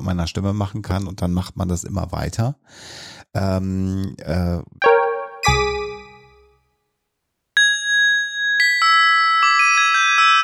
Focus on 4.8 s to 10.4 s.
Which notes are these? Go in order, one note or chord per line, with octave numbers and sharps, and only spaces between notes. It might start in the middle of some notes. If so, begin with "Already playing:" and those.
A#4 C#5 G5
C2 G#4 D6 B6 D#7
G#6
B6
E6
D6
D#7
G#6
G6
E6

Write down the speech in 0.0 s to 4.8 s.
meiner Stimme machen kann. Und dann macht man das immer weiter. Ähm, äh,